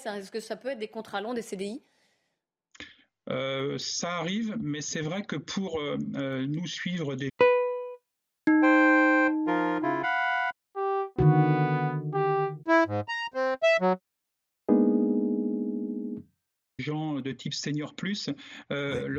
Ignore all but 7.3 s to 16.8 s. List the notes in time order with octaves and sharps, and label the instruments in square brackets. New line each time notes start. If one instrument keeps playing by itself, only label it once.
[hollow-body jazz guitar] B4
[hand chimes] D#4
[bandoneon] C5 G5
F3 F4 A#4
C#3 E4 F4
F5 F#5 B5
[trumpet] G4
[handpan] D3 D#3 F#4 [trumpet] B3
[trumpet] G4
[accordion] E4
G#2
A#5
C4
E5
F#3
[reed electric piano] G#3 A#3 B3 D4 D#4 G#4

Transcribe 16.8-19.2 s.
gens de type senior plus, le